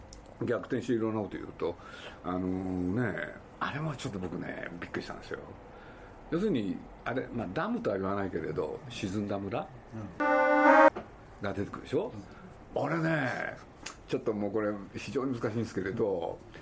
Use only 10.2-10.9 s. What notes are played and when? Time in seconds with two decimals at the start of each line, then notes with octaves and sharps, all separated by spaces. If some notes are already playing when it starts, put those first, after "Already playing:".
Already playing: C4 D4
10.64 C#4 D#4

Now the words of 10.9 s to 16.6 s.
が出てくるでしょ、うん、俺ねちょっともうこれ非常に難しいんですけれど